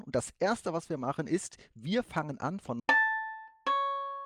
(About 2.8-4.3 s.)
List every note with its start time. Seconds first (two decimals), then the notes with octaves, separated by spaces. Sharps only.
2.89 A5
3.67 C#5